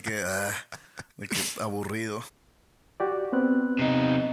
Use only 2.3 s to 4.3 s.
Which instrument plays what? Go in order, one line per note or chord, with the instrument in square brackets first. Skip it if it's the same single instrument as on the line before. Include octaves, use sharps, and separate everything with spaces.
[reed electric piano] F#4 G4 D5
B3 C4 F#6
[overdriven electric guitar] C3 D#4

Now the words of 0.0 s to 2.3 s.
que, ah, de que aburrido.